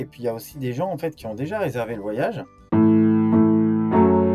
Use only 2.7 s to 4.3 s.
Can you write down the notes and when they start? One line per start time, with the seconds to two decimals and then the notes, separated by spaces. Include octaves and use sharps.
2.72 A2 E3 A3
3.32 A2 E3 A3
3.91 F#2 F#3 A3 C#4 F#4